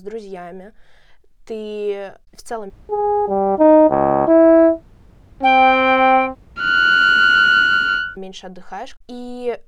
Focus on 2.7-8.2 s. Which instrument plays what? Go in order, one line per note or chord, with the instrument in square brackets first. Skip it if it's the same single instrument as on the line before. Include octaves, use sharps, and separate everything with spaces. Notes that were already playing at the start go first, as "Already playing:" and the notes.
[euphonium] G#4
G3
D#4
C#2
E4
[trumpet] C4 [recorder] G5
[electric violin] F6 F#6